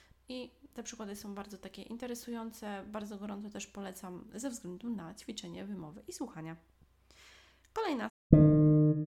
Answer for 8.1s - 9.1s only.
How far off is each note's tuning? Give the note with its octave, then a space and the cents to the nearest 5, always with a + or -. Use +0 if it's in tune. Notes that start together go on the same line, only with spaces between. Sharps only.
D#3 -40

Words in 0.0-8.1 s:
i te przykłady są bardzo takie interesujące. Bardzo gorąco też polecam ze względu na ćwiczenie wymowy i słuchania. Kolejna